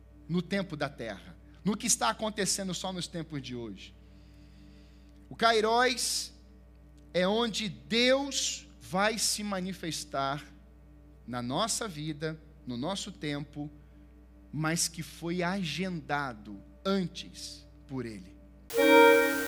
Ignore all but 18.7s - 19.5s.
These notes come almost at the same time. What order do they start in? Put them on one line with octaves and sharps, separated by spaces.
A#4 C#4 D#4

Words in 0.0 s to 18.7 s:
no tempo da terra, no que está acontecendo só nos tempos de hoje? O Cairóis é onde Deus vai se manifestar na nossa vida, no nosso tempo, mas que foi agendado antes por Ele.